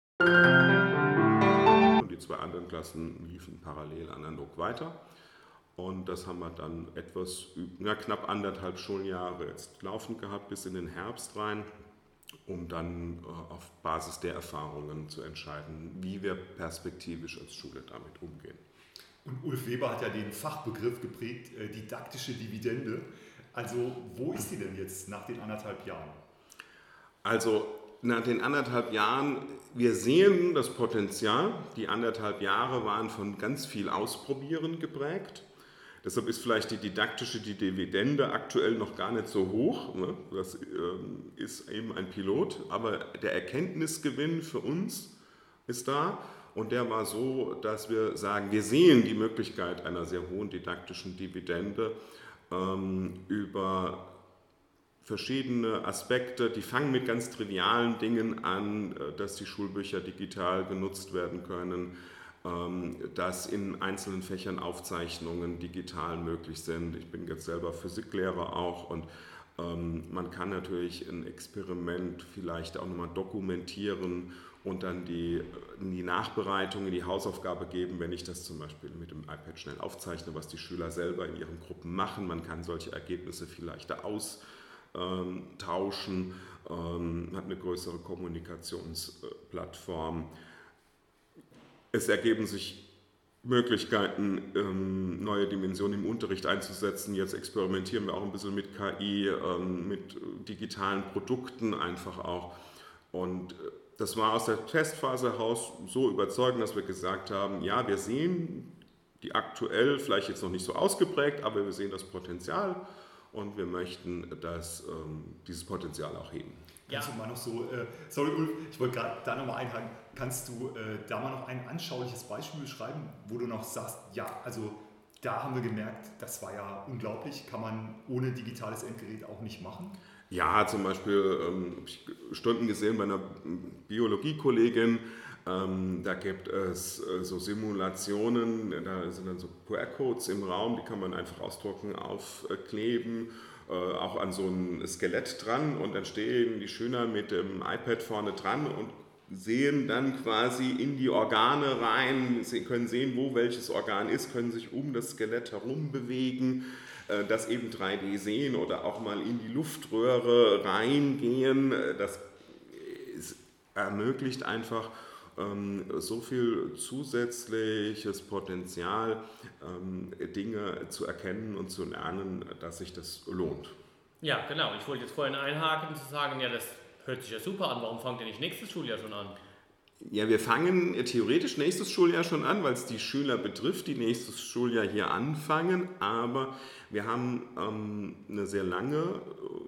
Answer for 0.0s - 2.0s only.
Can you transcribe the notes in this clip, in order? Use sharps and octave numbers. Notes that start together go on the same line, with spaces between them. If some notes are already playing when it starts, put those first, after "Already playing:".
F3 F6
G6
F6
C3 G6
G6
G3
D3
A2
G3
A3 A5
G5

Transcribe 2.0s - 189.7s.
und die zwei anderen Klassen liefen parallel analog weiter. Und das haben wir dann etwas, ja, knapp anderthalb Schuljahre jetzt laufend gehabt, bis in den Herbst rein, um dann äh, auf Basis der Erfahrungen zu entscheiden, wie wir perspektivisch als Schule damit umgehen. Und Ulf Weber hat ja den Fachbegriff geprägt, äh, didaktische Dividende. Also wo ist die denn jetzt nach den anderthalb Jahren? Also nach den anderthalb Jahren, wir sehen das Potenzial. Die anderthalb Jahre waren von ganz viel Ausprobieren geprägt. Deshalb ist vielleicht die didaktische die Dividende aktuell noch gar nicht so hoch. Ne? Das ähm, ist eben ein Pilot, aber der Erkenntnisgewinn für uns ist da. Und der war so, dass wir sagen, wir sehen die Möglichkeit einer sehr hohen didaktischen Dividende ähm, über verschiedene Aspekte, die fangen mit ganz trivialen Dingen an, äh, dass die Schulbücher digital genutzt werden können, ähm, dass in einzelnen Fächern Aufzeichnungen digital möglich sind. Ich bin jetzt selber Physiklehrer auch und man kann natürlich ein Experiment vielleicht auch nochmal dokumentieren und dann die, die Nachbereitung in die Hausaufgabe geben, wenn ich das zum Beispiel mit dem iPad schnell aufzeichne, was die Schüler selber in ihren Gruppen machen. Man kann solche Ergebnisse vielleicht da austauschen, ähm, hat eine größere Kommunikationsplattform. Es ergeben sich Möglichkeiten, ähm, neue Dimensionen im Unterricht einzusetzen. Jetzt experimentieren wir auch ein bisschen mit KI, ähm, mit digitalen Produkten einfach auch. Und äh, das war aus der Testphase heraus so überzeugend, dass wir gesagt haben, ja, wir sehen die aktuell vielleicht jetzt noch nicht so ausgeprägt, aber wir sehen das Potenzial und wir möchten das, ähm, dieses Potenzial auch heben. Ja. Kannst du mal noch so, äh, sorry Ulf, ich wollte gerade da nochmal einhaken, kannst du äh, da mal noch ein anschauliches Beispiel beschreiben, wo du noch sagst, ja, also da haben wir gemerkt, das war ja unglaublich, kann man ohne digitales Endgerät auch nicht machen? Ja, zum Beispiel ähm, habe ich Stunden gesehen bei einer Biologiekollegin, ähm, da gibt es äh, so Simulationen, da sind dann so QR-Codes im Raum, die kann man einfach ausdrucken, aufkleben äh, auch an so ein Skelett dran und dann stehen die Schüler mit dem iPad vorne dran und sehen dann quasi in die Organe rein, sie können sehen, wo welches Organ ist, können sich um das Skelett herum bewegen, äh, das eben 3D sehen oder auch mal in die Luftröhre reingehen. Äh, das ermöglicht einfach so viel zusätzliches Potenzial, ähm, Dinge zu erkennen und zu lernen, dass sich das lohnt. Ja, genau. Ich wollte jetzt vorhin einhaken zu sagen, ja, das hört sich ja super an. Warum fangt ihr nicht nächstes Schuljahr schon an? Ja, wir fangen theoretisch nächstes Schuljahr schon an, weil es die Schüler betrifft, die nächstes Schuljahr hier anfangen. Aber wir haben ähm, eine sehr lange